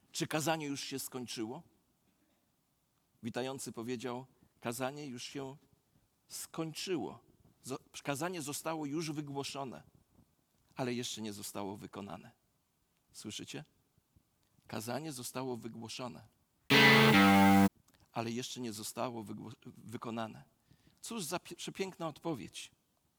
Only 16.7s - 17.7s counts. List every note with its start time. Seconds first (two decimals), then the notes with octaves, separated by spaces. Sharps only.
16.72 C#3 A3
17.13 G2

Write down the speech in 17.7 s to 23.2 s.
ale jeszcze nie zostało wykonane. Cóż za przepiękna odpowiedź.